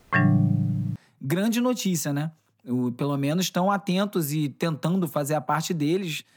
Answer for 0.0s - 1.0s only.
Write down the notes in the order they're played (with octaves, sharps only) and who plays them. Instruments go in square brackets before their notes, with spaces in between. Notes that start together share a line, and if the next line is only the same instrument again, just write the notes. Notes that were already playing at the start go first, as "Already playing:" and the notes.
[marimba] A2 C#3 E3 F#3 G3 D4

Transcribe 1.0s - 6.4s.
Grande notícia, né? pelo menos estão atentos e tentando fazer a parte deles.